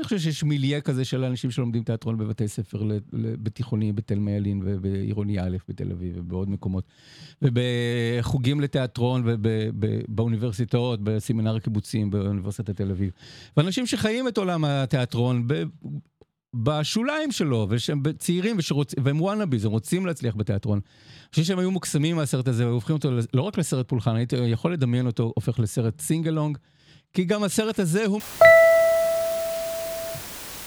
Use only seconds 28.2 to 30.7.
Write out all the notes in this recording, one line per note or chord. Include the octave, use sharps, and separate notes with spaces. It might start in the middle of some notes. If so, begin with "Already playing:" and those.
E5 B6